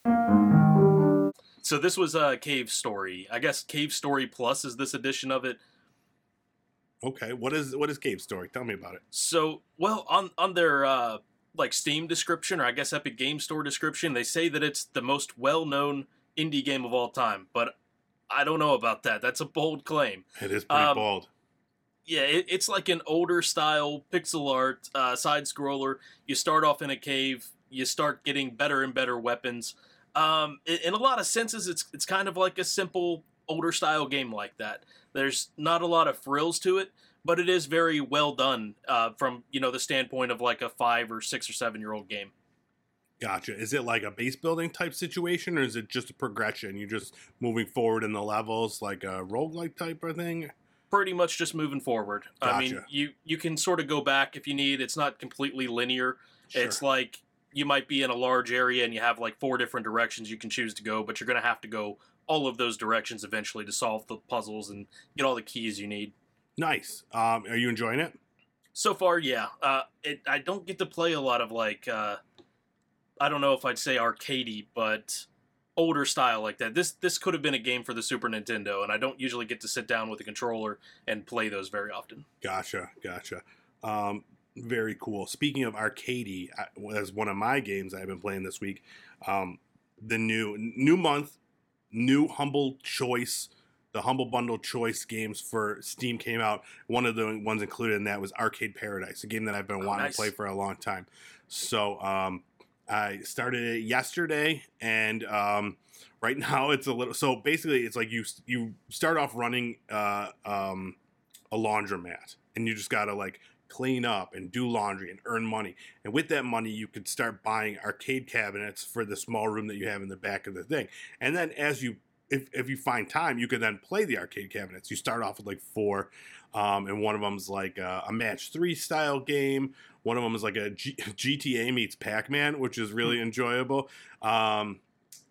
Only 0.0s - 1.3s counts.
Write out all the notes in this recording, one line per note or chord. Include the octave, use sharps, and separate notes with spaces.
A#3
G#2
D#3
G3
D4